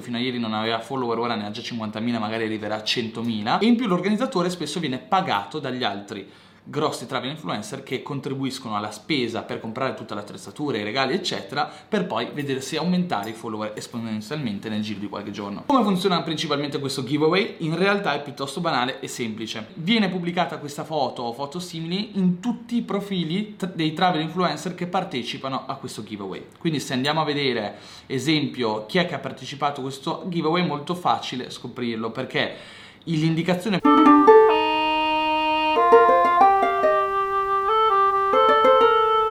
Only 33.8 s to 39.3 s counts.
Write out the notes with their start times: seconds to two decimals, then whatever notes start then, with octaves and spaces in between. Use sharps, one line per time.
33.84 D4 A4
33.97 D#4
34.06 D4 G4
34.27 G4 A4
34.49 D#4
35.76 F4 A#4
35.92 A#4
36.08 C5
36.25 F5
36.41 G4 G5
36.62 F5
36.83 D#5
37.68 A4
37.90 G4
38.12 G4
38.33 A4 C5
38.49 D5
38.64 C5
38.81 A#4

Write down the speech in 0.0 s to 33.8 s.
fino a ieri non aveva follower ora ne ha già 50.000, magari arriverà a 100.000 e in più l'organizzatore spesso viene pagato dagli altri grossi travel influencer che contribuiscono alla spesa per comprare tutta l'attrezzatura, i regali, eccetera, per poi vedersi aumentare i follower esponenzialmente nel giro di qualche giorno. Come funziona principalmente questo giveaway? In realtà è piuttosto banale e semplice. Viene pubblicata questa foto o foto simili in tutti i profili dei travel influencer che partecipano a questo giveaway. Quindi se andiamo a vedere, esempio, chi è che ha partecipato a questo giveaway, è molto facile scoprirlo perché l'indicazione